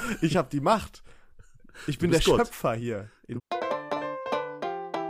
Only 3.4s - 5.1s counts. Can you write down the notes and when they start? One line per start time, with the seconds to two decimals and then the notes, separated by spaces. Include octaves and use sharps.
3.51 F4 B4
3.62 E4 C5
3.70 D3 D4 D5
3.91 D3 D4 D5
4.02 C5
4.26 C5
4.32 D3 D4 B4
4.62 F3 F4 G4
4.94 E3 E4 G4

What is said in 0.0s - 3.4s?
ich habe die Macht. Ich bin der Gott. Schöpfer hier in